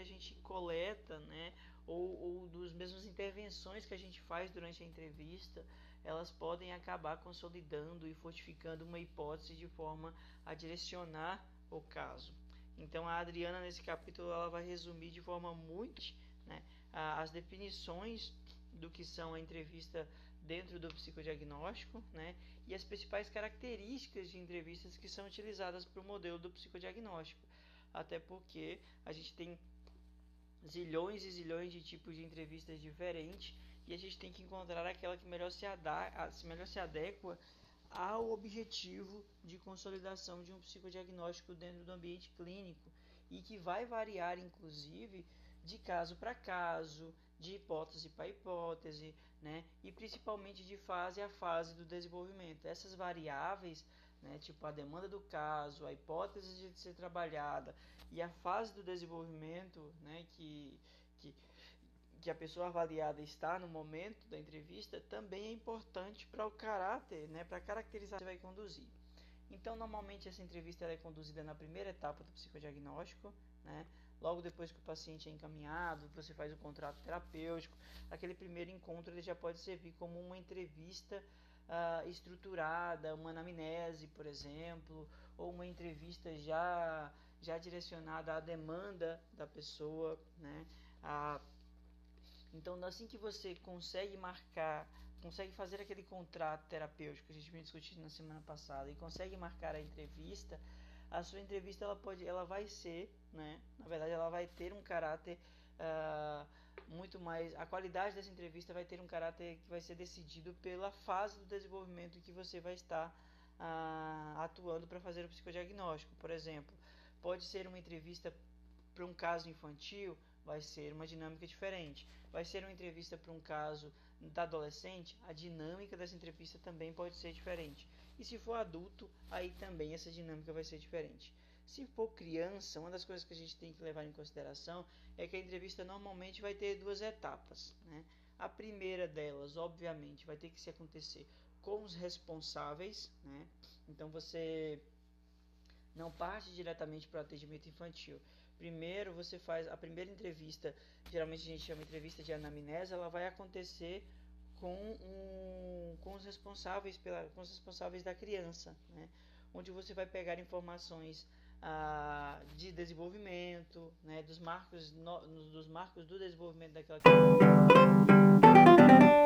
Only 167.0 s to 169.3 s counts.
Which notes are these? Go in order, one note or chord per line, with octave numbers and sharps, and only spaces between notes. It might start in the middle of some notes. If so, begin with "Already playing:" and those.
E2 D3 G3 B4
E2 D3 G3
B4
E2 D3 G3 C5
E2 D3 G3
E2 B2 G3 A4
G4
F4
E2 B2 G3 D4
C4
D4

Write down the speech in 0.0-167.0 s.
gente coleta, né, ou, ou dos mesmos intervenções que a gente faz durante a entrevista, elas podem acabar consolidando e fortificando uma hipótese de forma a direcionar o caso. Então a Adriana nesse capítulo ela vai resumir de forma muito né, as definições do que são a entrevista dentro do psicodiagnóstico, né? E as principais características de entrevistas que são utilizadas para o modelo do psicodiagnóstico. Até porque a gente tem zilhões e zilhões de tipos de entrevistas diferentes e a gente tem que encontrar aquela que melhor se, ada melhor se adequa ao objetivo de consolidação de um psicodiagnóstico dentro do ambiente clínico e que vai variar inclusive de caso para caso, de hipótese para hipótese, né? E principalmente de fase a fase do desenvolvimento. Essas variáveis, né, tipo a demanda do caso, a hipótese de ser trabalhada e a fase do desenvolvimento, né, que, que, que a pessoa avaliada está no momento da entrevista, também é importante para o caráter, né, para caracterizar que vai conduzir. Então, normalmente essa entrevista é conduzida na primeira etapa do psicodiagnóstico, né? Logo depois que o paciente é encaminhado, você faz o contrato terapêutico, aquele primeiro encontro ele já pode servir como uma entrevista uh, estruturada, uma anamnese, por exemplo, ou uma entrevista já, já direcionada à demanda da pessoa. Né? Então, assim que você consegue marcar, consegue fazer aquele contrato terapêutico que a gente vinha discutindo na semana passada e consegue marcar a entrevista, a sua entrevista ela pode, ela vai ser, né? Na verdade, ela vai ter um caráter uh, muito mais. A qualidade dessa entrevista vai ter um caráter que vai ser decidido pela fase do desenvolvimento que você vai estar uh, atuando para fazer o psicodiagnóstico. Por exemplo, pode ser uma entrevista para um caso infantil, vai ser uma dinâmica diferente. Vai ser uma entrevista para um caso da adolescente, a dinâmica dessa entrevista também pode ser diferente. E se for adulto, aí também essa dinâmica vai ser diferente. Se for criança, uma das coisas que a gente tem que levar em consideração é que a entrevista normalmente vai ter duas etapas. Né? A primeira delas, obviamente, vai ter que se acontecer com os responsáveis. Né? Então você não parte diretamente para o atendimento infantil. Primeiro você faz a primeira entrevista, geralmente a gente chama de entrevista de anamnese, ela vai acontecer com, um, com os responsáveis pela, com os responsáveis da criança, né? onde você vai pegar informações de desenvolvimento, né? dos marcos no, dos marcos do desenvolvimento daquela